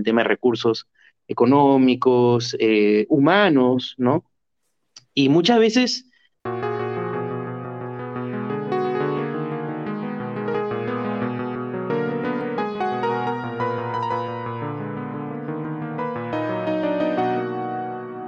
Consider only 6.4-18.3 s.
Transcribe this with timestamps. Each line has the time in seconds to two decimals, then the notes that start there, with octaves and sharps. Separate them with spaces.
6.45 A#2 F#4
6.62 A#2 G#4
6.79 A#2 F#4
6.97 F3 G#4
7.13 B2 G#4
7.31 B2
7.47 B2
7.65 B2
7.81 B2
7.99 B3
8.16 B2
8.33 G#3
8.50 D3 G#4
8.67 B3 F#4
8.84 B3
8.95 G#4
9.00 D3
9.17 A#3
9.34 D#3
9.52 A#3
9.69 D#3
9.86 G#3
10.03 B3
10.20 B2
10.36 G#3
10.48 A#4
10.54 G#3 G#4
10.71 A#2
10.87 B3
11.05 G#3
11.22 B2
11.39 B2
11.56 B2
11.74 F#3
11.90 D3 A#3 A#4
12.08 B3 A#4
12.23 D3 B3 B4
12.41 B3
12.58 G#3 G#4 G#5
12.75 G#3
12.80 F#4 F#5
12.92 B2
13.03 A#4 A#5
13.10 B2
13.26 B3 A#4 A#5
13.43 A#2
13.60 A#2 B4 B5
13.78 A#2
13.94 A#2 B5
14.03 A#5
14.10 A#2 B4 B5
14.28 A#2
14.46 A#2
14.62 D3
14.80 G#3
14.97 B3
15.14 D3
15.31 A#3
15.48 D#3
15.65 D#3
15.82 A#3
15.98 A#3 B4 B5
16.16 A#2
16.33 A#2 D#4 D#5
16.49 F#3
16.67 F#3 D#4 D#5
16.83 F#3 D4 D5
17.00 B3 D#4 D#5
17.17 B2 F#4 F#5
17.35 A#3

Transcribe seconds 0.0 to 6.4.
El tema de recursos económicos, eh, humanos, ¿no? Y muchas veces,